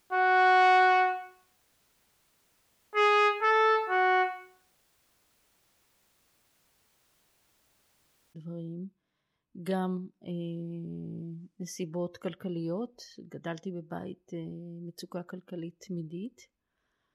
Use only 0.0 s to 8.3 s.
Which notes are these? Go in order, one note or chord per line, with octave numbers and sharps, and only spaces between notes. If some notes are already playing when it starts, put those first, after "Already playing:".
F#4
G#4
A4
F#4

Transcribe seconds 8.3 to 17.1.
דברים. גם אה, נסיבות כלכליות, גדלתי בבית אה, מצוקה כלכלית תמידית,